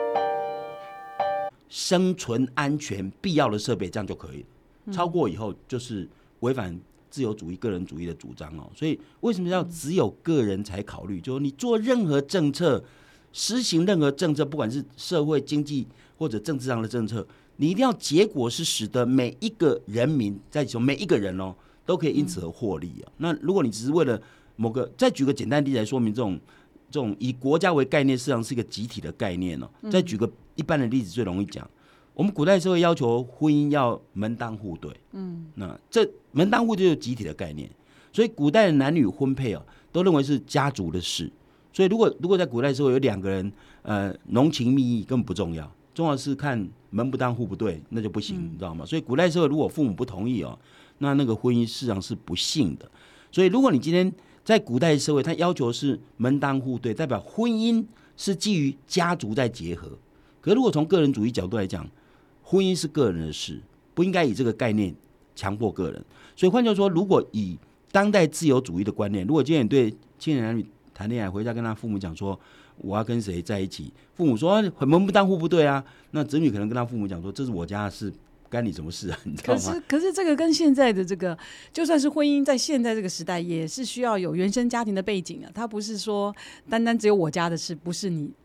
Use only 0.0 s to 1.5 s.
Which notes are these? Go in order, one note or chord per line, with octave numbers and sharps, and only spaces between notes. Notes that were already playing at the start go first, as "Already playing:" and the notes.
Already playing: A#4 D5 F5
D5 G5
D5 G5